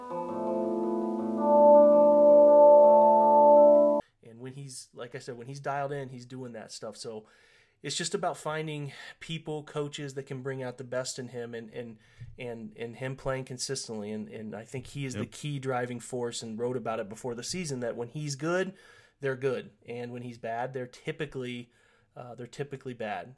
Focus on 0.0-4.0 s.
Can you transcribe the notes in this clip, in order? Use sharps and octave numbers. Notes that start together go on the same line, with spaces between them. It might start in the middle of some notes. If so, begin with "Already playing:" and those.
Already playing: B3
F3
A2
F3
A2
B3
B3
A2
D4
D4
D4
F3
D3
F3
D4
A3
A3
A3
D4
D3
E4
E4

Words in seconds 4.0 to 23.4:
And when he's like I said, when he's dialed in, he's doing that stuff. So it's just about finding people, coaches that can bring out the best in him and and and, and him playing consistently. And, and I think he is the key driving force and wrote about it before the season that when he's good, they're good. And when he's bad, they're typically uh, they're typically bad.